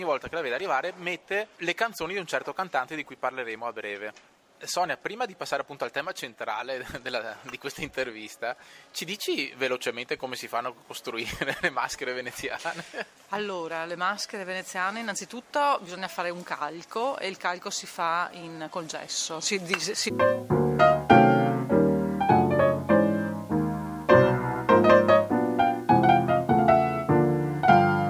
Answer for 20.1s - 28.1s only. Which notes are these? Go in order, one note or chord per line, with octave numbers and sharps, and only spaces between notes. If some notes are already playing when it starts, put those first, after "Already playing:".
Already playing: A2 F#3 B3
C5 D5
D2 D3 F#3 A#3
D#5 F5
C3 D#3 F#3 A3 C#4 F5 G5
D#2 D#3 G3 A#3 C#4
G5
F#2 C#3 F3 A3 D4 F#5 G#5
D5
C#5 D#5
G#2 E3 G#3 C#4 C5 D5
D#2 D#3 G#3
C2 B2 F#3 B3 C5 D5
G#2 F3 A#3 A#4 C5
D#5
C5 D5
C#5 D#5
A#2 F#3 B3 D4
F5 G5
F2 C3 E3 G#3 F#5 G#5
F#5
F5 G5
D#5 F5
E2 C#3 F3 A3 F#5
F5
E5 F#5
D#2 D3 F3 A#3 D4
F#5
G2 D3 F3 F5 G5